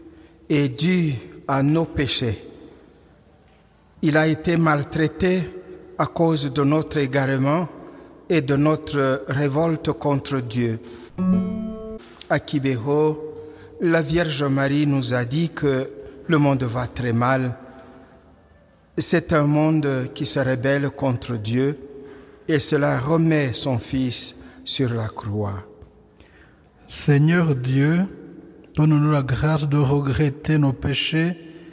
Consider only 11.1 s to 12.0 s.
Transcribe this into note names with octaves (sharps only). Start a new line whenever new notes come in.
F#3
A3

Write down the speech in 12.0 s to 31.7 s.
À Kibého, la Vierge Marie nous a dit que le monde va très mal. C'est un monde qui se rebelle contre Dieu et cela remet son Fils sur la croix. Seigneur Dieu, donne-nous la grâce de regretter nos péchés